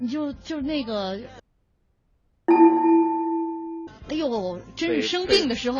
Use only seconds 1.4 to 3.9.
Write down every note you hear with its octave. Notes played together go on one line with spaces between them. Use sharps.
E4 A5